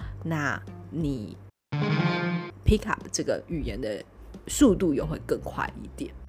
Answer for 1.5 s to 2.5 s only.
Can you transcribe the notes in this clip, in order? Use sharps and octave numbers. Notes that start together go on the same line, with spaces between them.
D3
G#3
D#3
F3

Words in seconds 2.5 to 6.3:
pick up 这个语言的 速度也会更快一点。